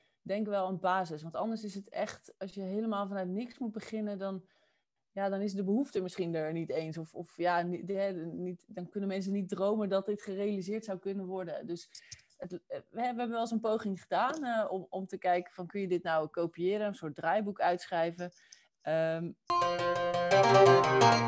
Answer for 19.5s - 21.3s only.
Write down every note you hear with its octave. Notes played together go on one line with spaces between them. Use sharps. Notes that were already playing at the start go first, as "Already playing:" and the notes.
Already playing: F4
F3
F3
F3
F3
C3 G3 G4
A#3 A#4
C3
G3 G4
C3 F3 F4
D#3
A#2 A#3 A#4
A#4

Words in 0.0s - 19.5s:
denk wel een basis. Want anders is het echt, als je helemaal vanuit niks moet beginnen, dan, ja, dan is de behoefte misschien er niet eens. Of, of ja, niet, dan kunnen mensen niet dromen dat dit gerealiseerd zou kunnen worden. Dus het, we, hebben- we hebben wel eens een poging gedaan eh, om, om te kijken van kun je dit nou kopiëren, een soort draaiboek uitschrijven. Ehm,